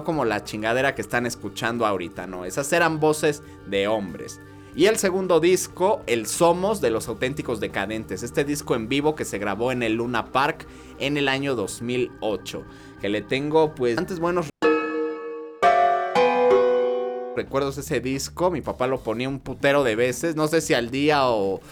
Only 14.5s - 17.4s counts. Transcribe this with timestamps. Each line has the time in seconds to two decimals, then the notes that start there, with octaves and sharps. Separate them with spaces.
14.62 D#4 A#4 C#5
15.63 F#4 G#4 C#5 D5 E5 F5
16.15 B3 C5 G5 G#5
16.51 F#4 G4